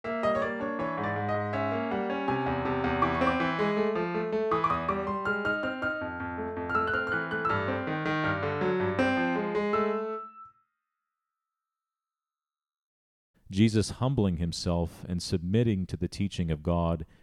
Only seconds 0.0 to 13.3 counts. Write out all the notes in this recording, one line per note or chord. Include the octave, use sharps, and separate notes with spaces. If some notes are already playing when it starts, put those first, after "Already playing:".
A#3 E5
G3 D#5
C#5
A#3 D5
D4 C#5
E3 C#5
G#2
D5
G#2
D#5
G#2
C#4 E5
A#3
G3 F#5
C#4
C3 G#5
E2
C3 A5
E2
E3 D6
C#6
C4
D6
E3
G#3
A3
F3
A3
A3
E3 D#6
D6
E2 D#6
G3 D6
G3 C6
G#3 F6
D#4 F6
C4 F6
D#4 F6
F2
F2
A3
F2
F6
A3 E6
F#6
C4 F6
F6
E3 F#6
A3 F#6
E6
G2 F6
C4
D#3
D#3
G2 F6
D3
F#3
G2
C4
F3
G#3
G#3
A3 E6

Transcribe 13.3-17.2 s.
Jesus humbling himself and submitting to the teaching of God